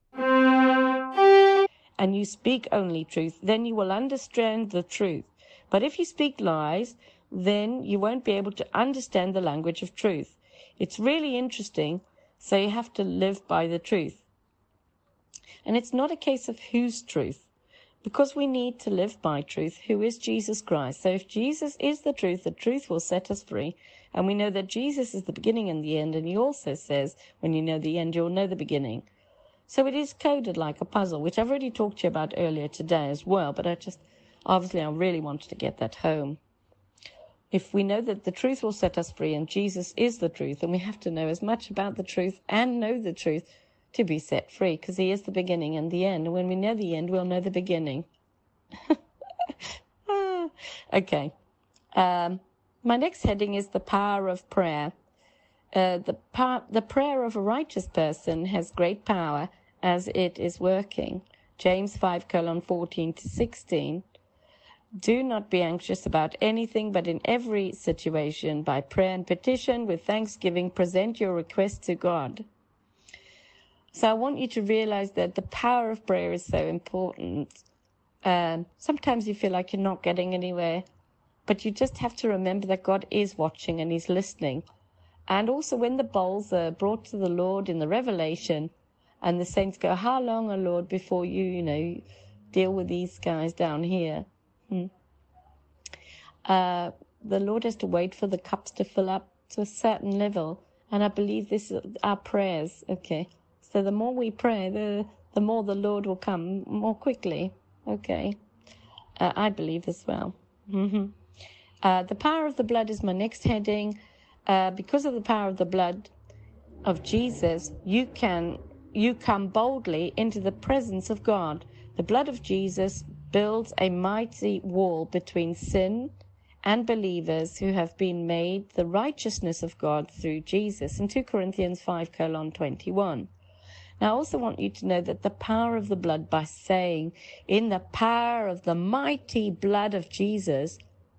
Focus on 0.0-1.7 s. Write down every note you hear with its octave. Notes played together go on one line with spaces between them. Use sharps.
C4
G4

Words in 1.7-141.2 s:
and you speak only truth, then you will understand the truth. But if you speak lies, then you won't be able to understand the language of truth. It's really interesting, so you have to live by the truth. And it's not a case of whose truth, because we need to live by truth, who is Jesus Christ. So if Jesus is the truth, the truth will set us free. And we know that Jesus is the beginning and the end. And he also says, when you know the end, you'll know the beginning. So it is coded like a puzzle, which I've already talked to you about earlier today as well. But I just, obviously, I really wanted to get that home if we know that the truth will set us free and Jesus is the truth, then we have to know as much about the truth and know the truth to be set free because he is the beginning and the end. And when we know the end, we'll know the beginning. okay. Um, my next heading is the power of prayer. Uh, the, par- the prayer of a righteous person has great power as it is working. James 5 colon 14 to 16. Do not be anxious about anything, but in every situation, by prayer and petition, with thanksgiving, present your request to God. So I want you to realize that the power of prayer is so important. Um, sometimes you feel like you're not getting anywhere, but you just have to remember that God is watching and He's listening. And also when the bowls are brought to the Lord in the revelation and the saints go, how long, O Lord, before you, you know, deal with these guys down here? Hmm. Uh, the Lord has to wait for the cups to fill up to a certain level. And I believe this is our prayers. Okay. So the more we pray, the, the more the Lord will come more quickly. Okay. Uh, I believe as well. Mm-hmm. Uh, the power of the blood is my next heading. Uh, because of the power of the blood of Jesus, you can, you come boldly into the presence of God. The blood of Jesus builds a mighty wall between sin and believers who have been made the righteousness of God through Jesus in 2 Corinthians 5 colon 21. Now, I also want you to know that the power of the blood by saying, in the power of the mighty blood of Jesus,